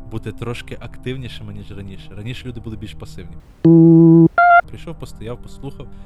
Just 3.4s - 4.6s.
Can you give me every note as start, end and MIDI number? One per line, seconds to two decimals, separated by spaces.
3.65 4.26 52
4.38 4.59 77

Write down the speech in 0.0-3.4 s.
бути трошки активнішими, ніж раніше. Раніше люди були більш пасивні.